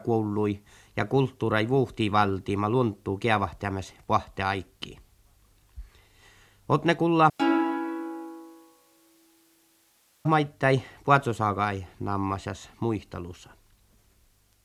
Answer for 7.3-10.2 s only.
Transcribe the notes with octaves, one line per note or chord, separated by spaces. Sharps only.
C#4 E4 B4 C#5